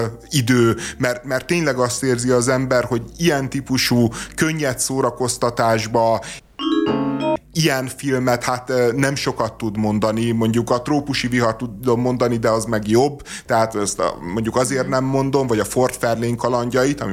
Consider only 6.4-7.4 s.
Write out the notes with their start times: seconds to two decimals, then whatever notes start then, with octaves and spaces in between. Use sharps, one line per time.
6.59 C#4 D#4 E4
6.72 G#4
6.87 C#3 A3 C4 C#4
7.20 E4 D#5 A#5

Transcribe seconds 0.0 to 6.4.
idő, mert, mert tényleg azt érzi az ember, hogy ilyen típusú könnyed szórakoztatásba